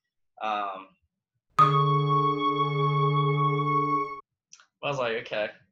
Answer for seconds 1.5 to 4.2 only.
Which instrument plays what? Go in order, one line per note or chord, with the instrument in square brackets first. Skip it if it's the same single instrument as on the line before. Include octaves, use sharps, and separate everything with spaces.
[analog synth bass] D3 [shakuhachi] G#4 [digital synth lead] C#6 [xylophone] D#6